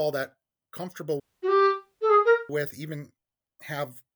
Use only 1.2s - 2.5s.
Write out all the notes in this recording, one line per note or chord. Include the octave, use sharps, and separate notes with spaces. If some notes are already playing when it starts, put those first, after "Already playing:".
F#4
G4
A4
G#4
A#4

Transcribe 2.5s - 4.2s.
with, even have